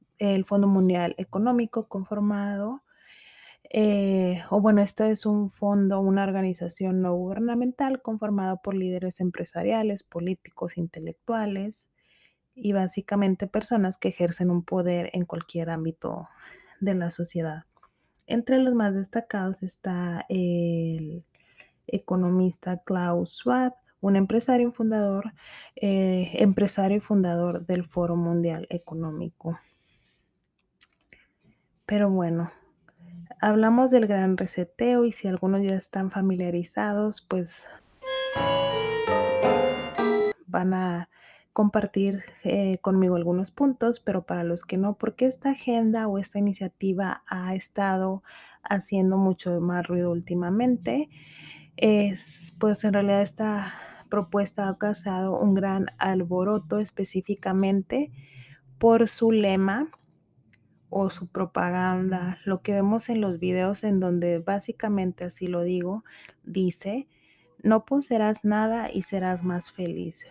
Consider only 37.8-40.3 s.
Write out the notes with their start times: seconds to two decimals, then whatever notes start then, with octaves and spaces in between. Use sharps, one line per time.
38.04 C5 G#6
38.35 A#1 D3 E3 C#5 B5
38.73 A4 A#4
39.07 G2 A4 C5 D#5
39.43 D#2 D3 G#3 B3 A4 F5
39.98 A#3 E4 G4 G#4 B6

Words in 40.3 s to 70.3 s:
van a compartir eh, conmigo algunos puntos, pero para los que no, porque esta agenda o esta iniciativa ha estado haciendo mucho más ruido últimamente, es pues en realidad esta propuesta ha causado un gran alboroto específicamente por su lema o su propaganda, lo que vemos en los videos en donde básicamente, así lo digo, dice, no poseerás nada y serás más feliz.